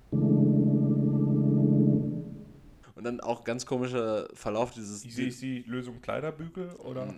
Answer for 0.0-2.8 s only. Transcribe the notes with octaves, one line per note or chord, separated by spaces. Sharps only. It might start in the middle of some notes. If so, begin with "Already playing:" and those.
C#3 E3 G#3 A3 D4